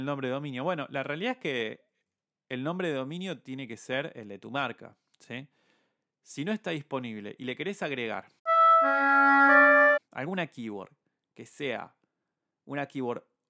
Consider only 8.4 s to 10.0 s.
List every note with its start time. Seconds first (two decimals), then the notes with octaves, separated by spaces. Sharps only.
8.47 E5
8.84 C#4
9.49 D5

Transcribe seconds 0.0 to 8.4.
el nombre de dominio. Bueno, la realidad es que el nombre de dominio tiene que ser el de tu marca. ¿sí? Si no está disponible y le querés agregar